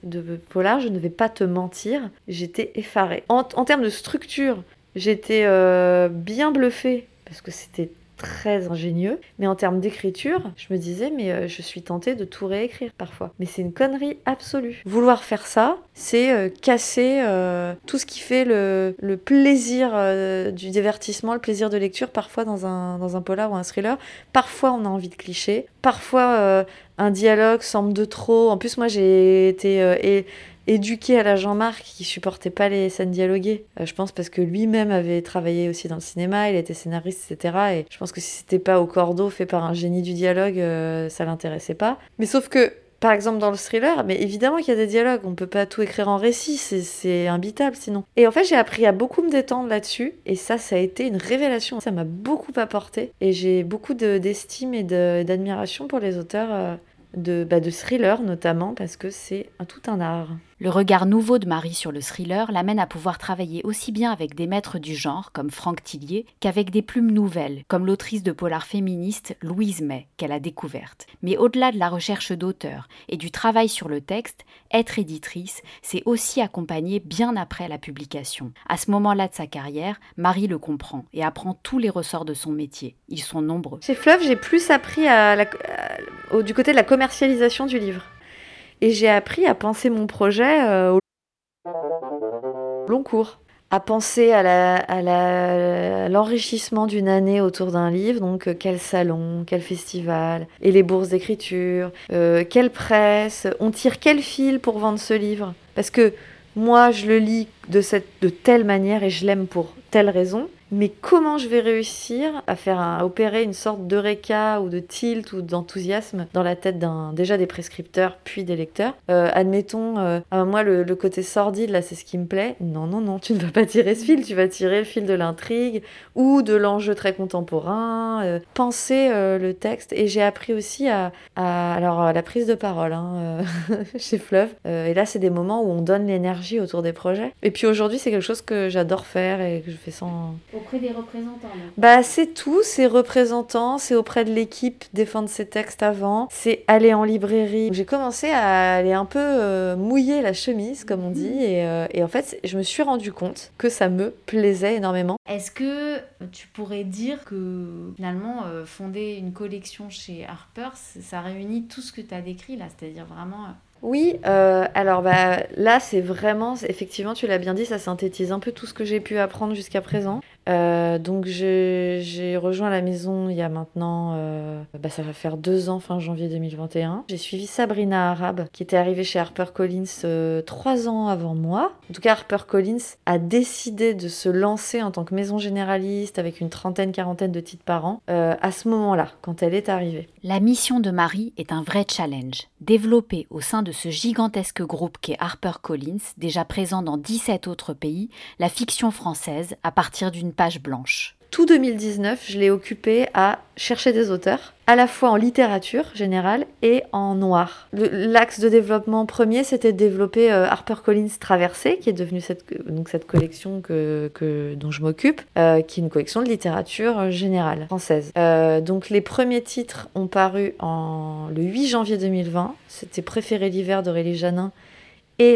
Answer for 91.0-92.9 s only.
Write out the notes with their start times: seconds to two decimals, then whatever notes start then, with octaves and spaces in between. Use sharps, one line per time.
91.66 F3
91.74 E3
91.82 D3
91.89 E3
92.01 C3
92.10 D3
92.21 A2
92.32 A#2
92.43 C3
92.53 C3